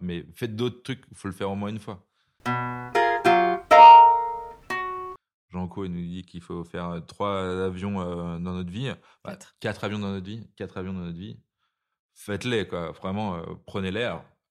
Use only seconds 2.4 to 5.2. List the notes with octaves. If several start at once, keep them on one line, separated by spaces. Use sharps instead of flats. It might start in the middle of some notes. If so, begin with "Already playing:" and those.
B2
F4 G#4 A#4
F#3 F4 G4
A4 A#4 D#5 F5 A#5
F#4